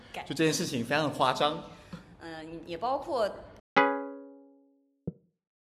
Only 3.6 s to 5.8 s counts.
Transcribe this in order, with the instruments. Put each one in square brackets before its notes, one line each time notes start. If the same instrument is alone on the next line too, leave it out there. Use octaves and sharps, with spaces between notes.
[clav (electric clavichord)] C#4 G#4 B4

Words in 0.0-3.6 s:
就这件事情非常夸张。嗯，也包括